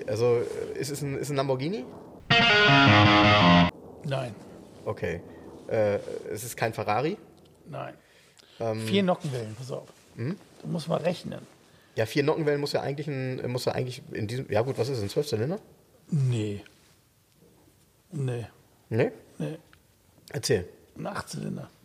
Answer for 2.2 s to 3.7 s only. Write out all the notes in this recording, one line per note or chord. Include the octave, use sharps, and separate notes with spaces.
A#3
A#3
G#3
C#3
G#2
G#2
G#2
F2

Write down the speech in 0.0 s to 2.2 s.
Also, äh, ist es ein, ist ein Lamborghini?